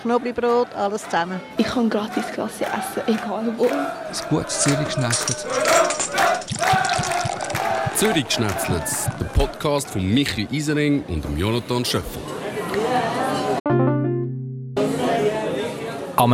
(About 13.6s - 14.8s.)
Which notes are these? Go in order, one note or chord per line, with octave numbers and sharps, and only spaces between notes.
D4
C3 A#3 F4 G4
C4
D4
F4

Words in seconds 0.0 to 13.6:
Knoblauchbrot, alles zusammen. Ich kann gratis Klasse essen, egal wo. Ein gutes Zürich schnetzelt. Zürich der Podcast von Michi Isering und dem Jonathan Schöffel.